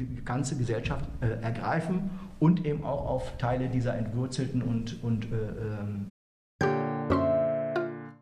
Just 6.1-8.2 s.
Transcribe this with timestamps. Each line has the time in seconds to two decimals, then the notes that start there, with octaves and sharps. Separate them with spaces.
6.61 A#2 D3 G4 C#5 G5 G6
7.10 F#2 C#4 C5 E5 C6
7.76 F4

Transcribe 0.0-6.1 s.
ganze Gesellschaft äh, ergreifen und eben auch auf Teile dieser entwurzelten und, und äh, ähm,